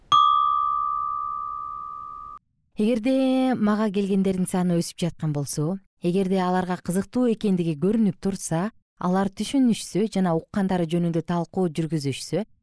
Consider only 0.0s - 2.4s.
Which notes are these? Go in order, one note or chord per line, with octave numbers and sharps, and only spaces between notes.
D6 D#6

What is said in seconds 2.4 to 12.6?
Эгерде мага келгендердин саны өсүп жаткан болсо эгерде аларга кызыктуу экендиги көрүнүп турса алар түшүнүшсө жана уккандары жөнүндө талкуу жүргүзүшсө